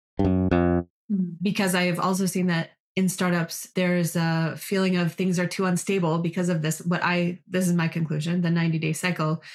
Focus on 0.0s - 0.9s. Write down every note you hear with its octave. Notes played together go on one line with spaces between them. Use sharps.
G2
F#2
F2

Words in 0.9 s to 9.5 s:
Mm-hmm. Because I've also seen that in startups there's a feeling of things are too unstable because of this what i this is my conclusion the 90 day cycle.